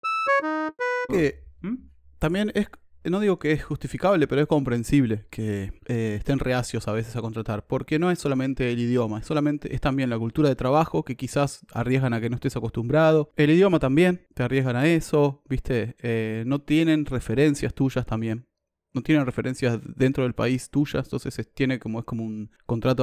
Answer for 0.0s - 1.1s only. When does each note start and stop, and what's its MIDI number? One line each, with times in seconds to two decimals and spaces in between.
0.04 0.27 88
0.27 0.39 73
0.42 0.68 63
0.80 1.04 71